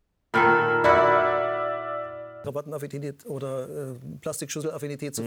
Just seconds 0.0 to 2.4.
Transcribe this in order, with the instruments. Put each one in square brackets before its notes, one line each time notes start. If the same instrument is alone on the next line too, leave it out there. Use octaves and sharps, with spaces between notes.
[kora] A#2 D#3 A4 [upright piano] B5 F6
[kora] E4 F#4 [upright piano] D5 E5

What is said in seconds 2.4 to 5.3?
Krawattenaffinität oder äh, Plastikschüsselaffinität zu mhm.